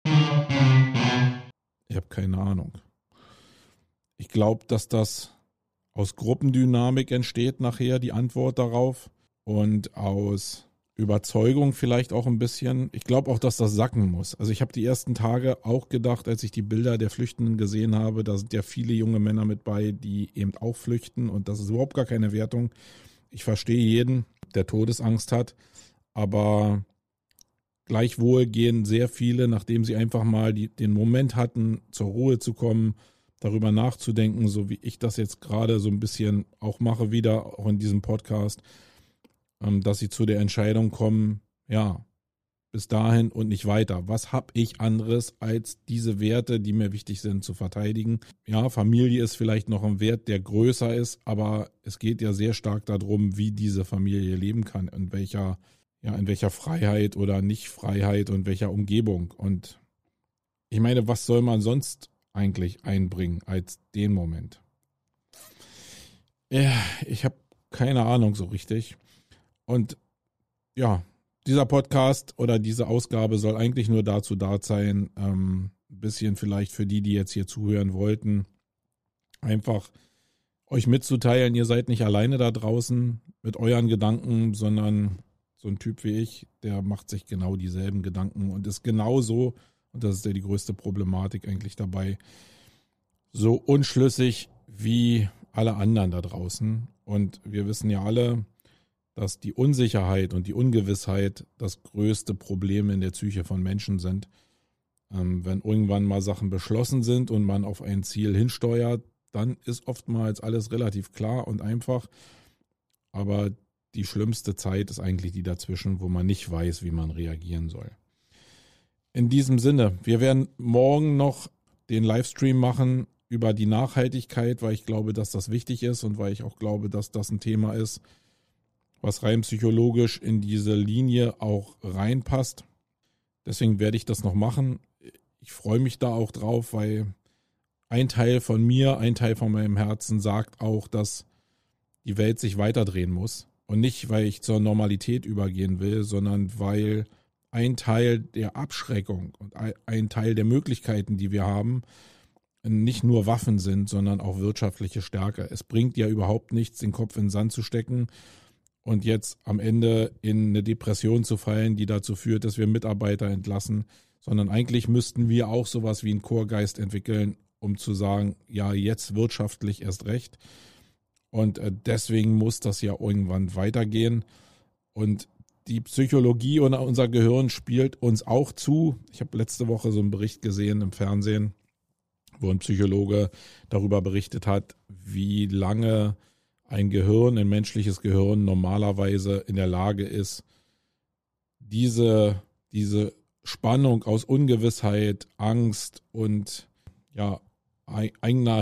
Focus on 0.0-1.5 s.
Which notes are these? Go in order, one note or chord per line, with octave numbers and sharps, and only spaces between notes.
D#3
D3
C#3
C3
A#2
B2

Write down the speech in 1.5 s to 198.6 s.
ich habe keine Ahnung. Ich glaube, dass das aus Gruppendynamik entsteht nachher die Antwort darauf und aus Überzeugung vielleicht auch ein bisschen. Ich glaube auch, dass das sacken muss. Also ich habe die ersten Tage auch gedacht, als ich die Bilder der Flüchtenden gesehen habe, da sind ja viele junge Männer mit bei, die eben auch flüchten und das ist überhaupt gar keine Wertung. Ich verstehe jeden, der Todesangst hat, aber gleichwohl gehen sehr viele, nachdem sie einfach mal die, den Moment hatten, zur Ruhe zu kommen, darüber nachzudenken, so wie ich das jetzt gerade so ein bisschen auch mache wieder, auch in diesem Podcast, ähm, dass sie zu der Entscheidung kommen, ja, bis dahin und nicht weiter. Was habe ich anderes als diese Werte, die mir wichtig sind, zu verteidigen? Ja, Familie ist vielleicht noch ein Wert, der größer ist, aber es geht ja sehr stark darum, wie diese Familie leben kann, in welcher, ja, in welcher Freiheit oder Nicht-Freiheit und welcher Umgebung. Und ich meine, was soll man sonst eigentlich einbringen als den Moment? Ja, ich habe keine Ahnung so richtig. Und ja, dieser Podcast oder diese Ausgabe soll eigentlich nur dazu da sein, ähm, ein bisschen vielleicht für die, die jetzt hier zuhören wollten, einfach euch mitzuteilen, ihr seid nicht alleine da draußen mit euren Gedanken, sondern so ein Typ wie ich, der macht sich genau dieselben Gedanken und ist genauso, und das ist ja die größte Problematik eigentlich dabei, so unschlüssig wie alle anderen da draußen. Und wir wissen ja alle, dass die Unsicherheit und die Ungewissheit das größte Problem in der Psyche von Menschen sind. Ähm, wenn irgendwann mal Sachen beschlossen sind und man auf ein Ziel hinsteuert, dann ist oftmals alles relativ klar und einfach. Aber die schlimmste Zeit ist eigentlich die dazwischen, wo man nicht weiß, wie man reagieren soll. In diesem Sinne, wir werden morgen noch den Livestream machen über die Nachhaltigkeit, weil ich glaube, dass das wichtig ist und weil ich auch glaube, dass das ein Thema ist, was rein psychologisch in diese Linie auch reinpasst. Deswegen werde ich das noch machen. Ich freue mich da auch drauf, weil ein Teil von mir, ein Teil von meinem Herzen sagt auch, dass die Welt sich weiterdrehen muss. Und nicht, weil ich zur Normalität übergehen will, sondern weil ein Teil der Abschreckung und ein Teil der Möglichkeiten, die wir haben, nicht nur Waffen sind, sondern auch wirtschaftliche Stärke. Es bringt ja überhaupt nichts, den Kopf in den Sand zu stecken und jetzt am Ende in eine Depression zu fallen, die dazu führt, dass wir Mitarbeiter entlassen, sondern eigentlich müssten wir auch sowas wie einen Chorgeist entwickeln, um zu sagen, ja, jetzt wirtschaftlich erst recht. Und äh, deswegen muss das ja irgendwann weitergehen. Und die Psychologie und unser Gehirn spielt uns auch zu. Ich habe letzte Woche so einen Bericht gesehen im Fernsehen, wo ein Psychologe darüber berichtet hat, wie lange ein Gehirn, ein menschliches Gehirn normalerweise in der Lage ist, diese, diese Spannung aus Ungewissheit, Angst und ja, eigener